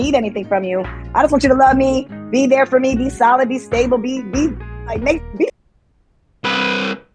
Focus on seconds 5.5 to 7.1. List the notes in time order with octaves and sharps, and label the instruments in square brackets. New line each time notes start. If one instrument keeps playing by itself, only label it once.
[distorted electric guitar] C2 B4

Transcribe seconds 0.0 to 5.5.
need anything from you. I just want you to love me, be there for me, be solid, be stable, be be like make be